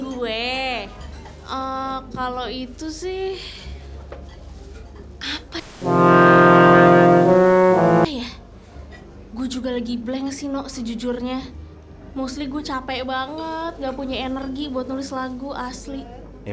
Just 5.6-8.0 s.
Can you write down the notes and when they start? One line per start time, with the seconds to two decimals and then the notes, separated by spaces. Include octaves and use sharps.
5.82 C3 D#3 F3
7.23 F#3
7.69 A2 E3 F3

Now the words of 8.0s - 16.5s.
ya? Gue juga lagi blank sih no sejujurnya. Mostly gue capek banget, gak punya energi buat nulis lagu asli. ya